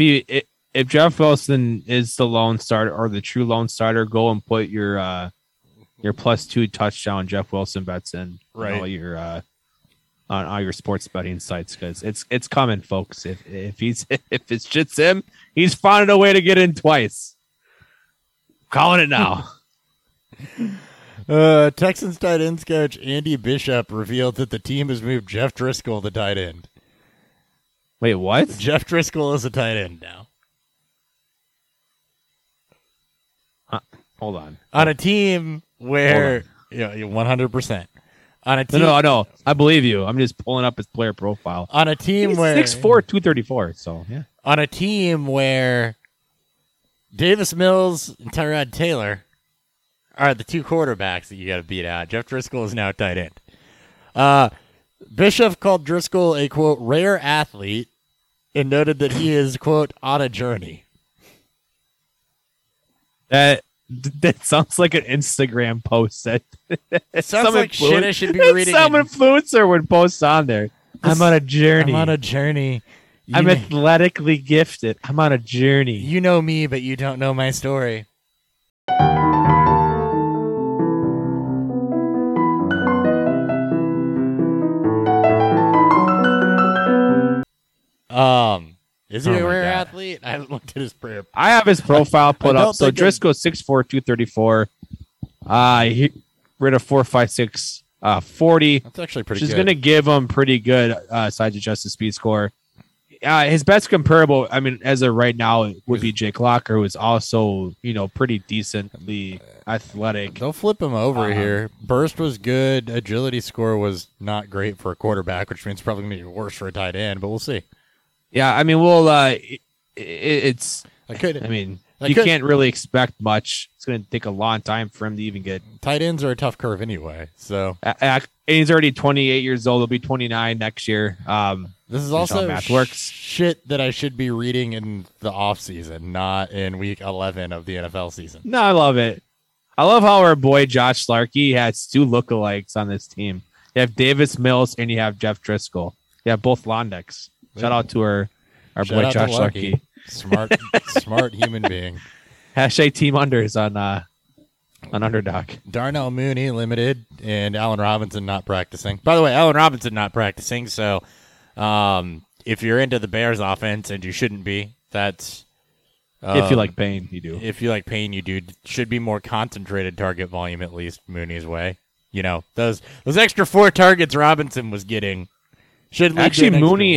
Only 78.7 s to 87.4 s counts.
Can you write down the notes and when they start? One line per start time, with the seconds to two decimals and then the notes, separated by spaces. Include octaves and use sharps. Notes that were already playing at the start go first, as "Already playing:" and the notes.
78.88 F#5
78.99 D#2 G5
79.16 B5
79.22 D#3
79.33 A5
79.45 D#2 B5
79.66 D#2 A5
79.89 A3
80.12 D#3
80.34 A3
80.57 C3
80.79 E3
81.02 C2
81.25 C3
81.47 C3
81.69 B3
81.92 E4
82.14 B3
82.36 E3 B5
82.59 F#2
82.71 F#6
82.82 B3
82.87 C6
83.04 E3 D#5
83.26 C3 E5
83.49 C3 E5
83.71 E3
83.94 C3
84.16 C3
84.39 E3
84.62 D#4
84.84 A2
85.06 A2 F#5
85.24 E5
85.29 A2
85.40 G5
85.52 E3
85.57 A5
85.74 D#4 B5
85.91 C6
85.96 F#3
86.08 E6
86.18 B3
86.24 F#6
86.42 F#3 F#6
86.58 E6
86.64 F#3
86.76 G6
86.86 B3
87.09 C3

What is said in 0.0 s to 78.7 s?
he i- if Jeff Wilson is the lone starter or the true lone starter, go and put your uh your plus two touchdown Jeff Wilson bets in Right. all your uh on all your sports betting sites because it's it's coming, folks. If if he's if it's just him, he's finding a way to get in twice. Calling it now. Uh, Texans tight ends coach Andy Bishop revealed that the team has moved Jeff Driskel to tight end. Wait, what? Jeff Driskel is a tight end now Hold on. on a team where yeah, one hundred percent on a No, team no, no. I believe you. I'm just pulling up his player profile. on a team He's where 6'4", 234. So yeah. on a team where Davis Mills and Tyrod Taylor are the two quarterbacks that you got to beat out. Jeff Driskel is now tight end. Uh, Bishop called Driskel a quote rare athlete and noted that he is quote on a journey. That that sounds like an Instagram post that It sounds some like shit I should be reading. Some in- influencer would post on there. I'm on a journey. I'm on a journey. You, I'm kn- athletically gifted. I'm on a journey. you know me, but you don't know my story.